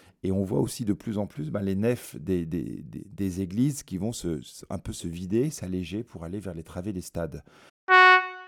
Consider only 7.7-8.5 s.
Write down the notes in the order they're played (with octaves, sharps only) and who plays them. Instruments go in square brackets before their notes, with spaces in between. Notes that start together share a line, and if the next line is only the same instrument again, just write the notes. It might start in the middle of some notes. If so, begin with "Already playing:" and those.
[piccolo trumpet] F#4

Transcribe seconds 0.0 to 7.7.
Et on voit aussi de plus en plus ben, les nefs des, églises qui vont un peu se vider, s'alléger pour aller vers les travées des stades.